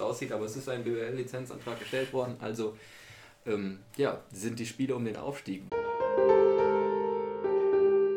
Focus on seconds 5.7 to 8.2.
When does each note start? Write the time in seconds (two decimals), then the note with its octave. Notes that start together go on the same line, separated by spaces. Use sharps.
5.72 A#4
6.00 C5
6.17 G4
6.29 A4
6.58 A#4
7.44 G4
7.73 G4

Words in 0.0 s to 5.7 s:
aussieht, aber es ist ein BBL-Lizenzantrag gestellt worden, also ähm, ja, sind die Spiele um den Aufstieg.